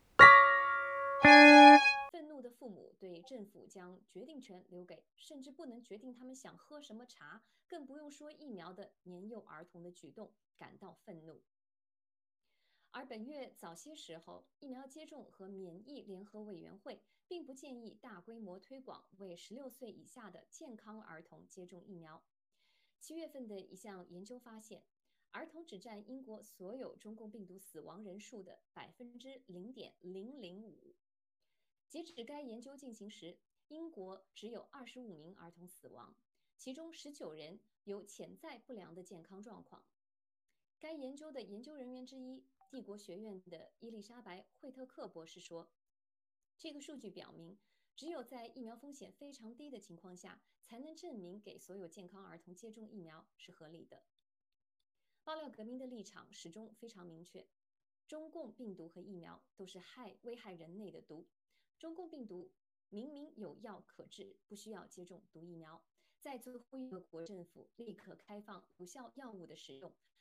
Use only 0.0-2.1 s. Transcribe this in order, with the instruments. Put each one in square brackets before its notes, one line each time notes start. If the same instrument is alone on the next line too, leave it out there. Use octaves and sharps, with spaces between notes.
[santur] C#5 D6 [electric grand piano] F6 A#6 B6
[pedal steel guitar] D4 [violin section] G#5